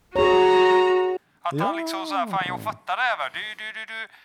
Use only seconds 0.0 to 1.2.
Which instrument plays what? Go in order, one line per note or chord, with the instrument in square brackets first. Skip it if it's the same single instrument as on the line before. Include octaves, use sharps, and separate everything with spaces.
[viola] F#4 [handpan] G#4 C#5 [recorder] A#5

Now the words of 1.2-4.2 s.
Att Ja. han liksom såhär, fan jag fattar det här va? Du, du, du, du,